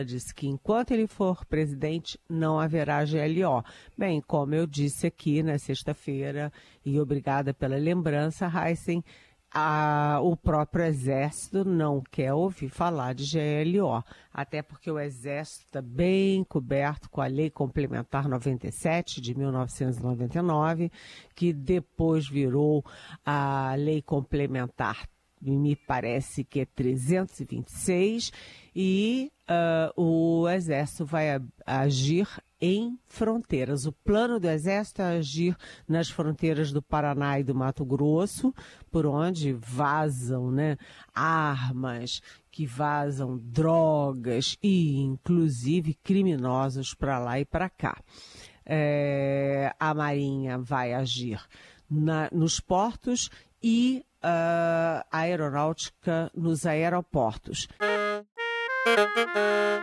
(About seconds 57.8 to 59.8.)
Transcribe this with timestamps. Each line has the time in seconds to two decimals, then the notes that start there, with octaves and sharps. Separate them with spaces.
57.81 G#3 G#4
57.88 A#4
57.96 G#4
58.38 A#4
58.68 C5
58.86 A#3
58.97 G#3 G#4
59.16 A#3
59.26 F4
59.35 G#3 F#4
59.51 F4